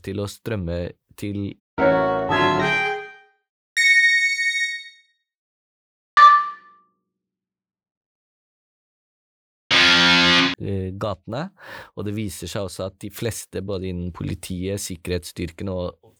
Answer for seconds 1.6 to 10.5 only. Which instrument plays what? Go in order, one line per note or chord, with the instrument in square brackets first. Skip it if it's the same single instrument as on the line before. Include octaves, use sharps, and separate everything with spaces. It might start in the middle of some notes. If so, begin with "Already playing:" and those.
[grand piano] A1 C#5 [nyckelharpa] F#4 [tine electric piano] A#4 E5 F#5
[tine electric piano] G#1 D3 F#3 [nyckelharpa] F4 E5 [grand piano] A5 D#6 G#6
[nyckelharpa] G#4 G5 [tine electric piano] A#6
[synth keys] A#6 C#7
[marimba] D6 A6
[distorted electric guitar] F2 F3